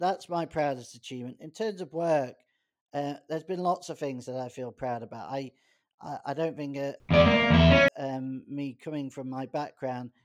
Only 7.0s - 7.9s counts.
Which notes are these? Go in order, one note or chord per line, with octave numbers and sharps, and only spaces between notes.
E2 D5
A#3
E2 E4
C#4